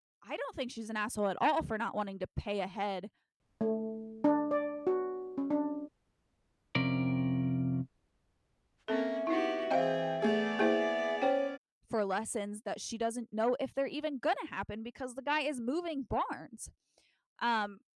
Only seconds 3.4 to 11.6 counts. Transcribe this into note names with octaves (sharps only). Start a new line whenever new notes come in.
A3
D4
D5
F#4
C#4
D4
F2 C3 C#4 A#4 D5
A#3 C4 C#4 A4 E5
B3 D#4 E4 F#4 G4
E3 C4 G#4 D#5 F5 G5
A3 B3 G#4 D5
A#3 E4 G#4 C5 E5
C#4 C5 C#5 G5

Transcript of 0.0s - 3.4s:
I don't think she's an asshole at all for not wanting to pay ahead